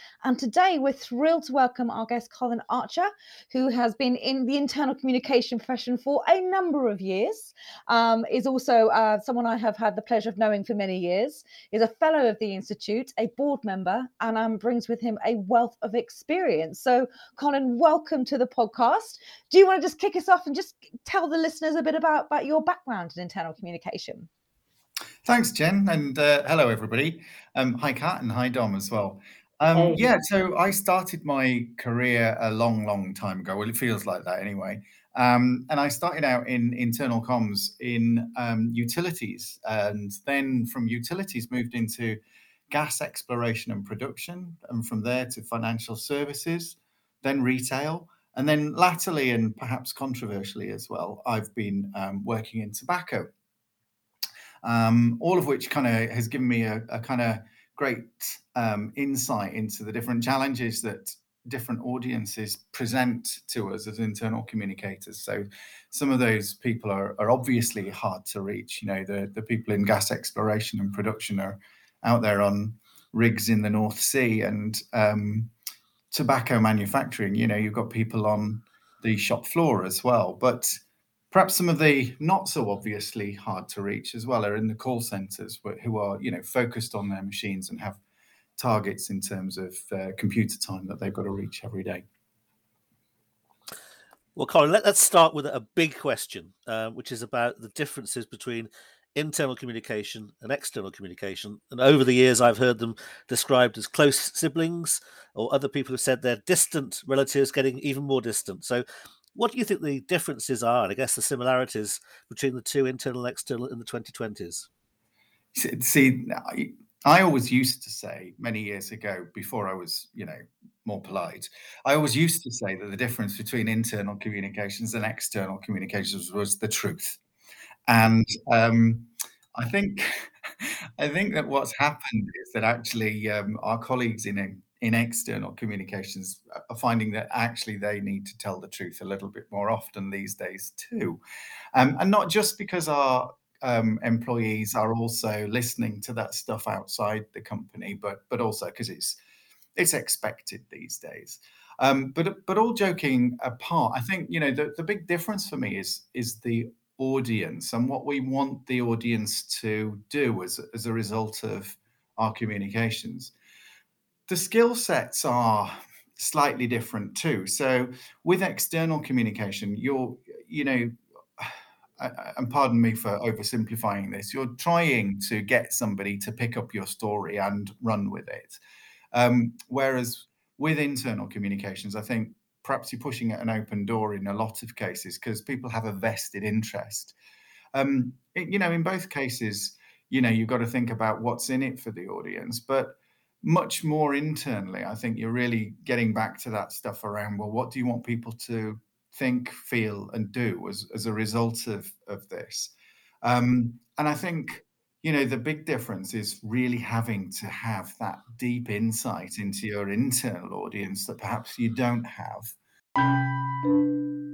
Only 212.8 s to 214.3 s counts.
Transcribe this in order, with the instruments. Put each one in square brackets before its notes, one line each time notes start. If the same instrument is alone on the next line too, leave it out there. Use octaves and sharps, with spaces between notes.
[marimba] C3 C#4 G5 [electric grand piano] B5 G6
[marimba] D4 B4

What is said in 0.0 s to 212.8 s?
And today we're thrilled to welcome our guest, Colin Archer, who has been in the internal communication profession for a number of years, um, is also uh, someone I have had the pleasure of knowing for many years, is a fellow of the Institute, a board member, and um, brings with him a wealth of experience. So, Colin, welcome to the podcast. Do you want to just kick us off and just tell the listeners a bit about, about your background in internal communication? Thanks, Jen, and uh, hello, everybody. Um, hi, Cat, and hi, Dom, as well. Um, hey. Yeah, so I started my career a long, long time ago. Well, it feels like that anyway. Um, and I started out in internal comms in um, utilities, and then from utilities moved into gas exploration and production, and from there to financial services, then retail, and then latterly, and perhaps controversially as well, I've been um, working in tobacco um, all of which kind of has given me a, a kind of great um, insight into the different challenges that different audiences present to us as internal communicators. So some of those people are, are obviously hard to reach. You know, the, the people in gas exploration and production are out there on rigs in the North Sea and um, tobacco manufacturing. You know, you've got people on the shop floor as well. But Perhaps some of the not so obviously hard to reach as well are in the call centers who are, you know, focused on their machines and have targets in terms of uh, computer time that they've got to reach every day. Well, Colin, let, us start with a big question, uh, which is about the differences between internal communication and external communication. And over the years, I've heard them described as close siblings, or other people have said they're distant relatives getting even more distant. So, what do you think the differences are, and I guess the similarities between the two internal and external in the 2020s? See, I always used to say many years ago, before I was, you know, more polite, I always used to say that the difference between internal communications and external communications was the truth. And um, I think, I think that what's happened is that actually um, our colleagues in in external communications are finding that actually they need to tell the truth a little bit more often these days too. Um, and not just because our um, employees are also listening to that stuff outside the company but but also because it's it's expected these days. Um, but but all joking apart i think you know the, the big difference for me is is the audience and what we want the audience to do as, as a result of our communications the skill sets are slightly different too. So with external communication, you're, you know, and pardon me for oversimplifying this, you're trying to get somebody to pick up your story and run with it. Um, whereas with internal communications, I think perhaps you're pushing at an open door in a lot of cases because people have a vested interest. Um, it, you know, in both cases, you know, you've got to think about what's in it for the audience, but much more internally. I think you're really getting back to that stuff around, well, what do you want people to think, feel, and do as, as a result of, of this? Um, and I think, you know, the big difference is really having to have that deep insight into your internal audience that perhaps you don't have